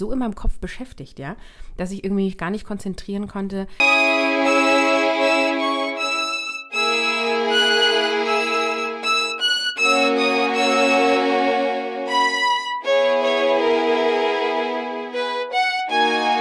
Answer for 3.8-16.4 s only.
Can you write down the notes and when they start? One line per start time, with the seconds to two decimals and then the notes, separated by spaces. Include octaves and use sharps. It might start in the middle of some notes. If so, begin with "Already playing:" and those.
Already playing: C#4 E4 G#4 D#6
4.45 E6
5.21 E6
5.60 C#6
5.98 E6
6.74 A#3 E4 G#4 E6
7.50 F#6
8.27 E6
9.03 E6
9.41 F#6
9.79 A#3 C#4 F#4 E6
10.17 D#6
10.56 E6
12.08 B5
12.85 B3 E4 G#4 C#5
13.23 C#5
13.61 A#4
15.14 B4
15.52 F#5
15.89 A#3 D#4 F#4 G#5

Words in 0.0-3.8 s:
so immer im Kopf beschäftigt, ja, dass ich irgendwie gar nicht konzentrieren konnte,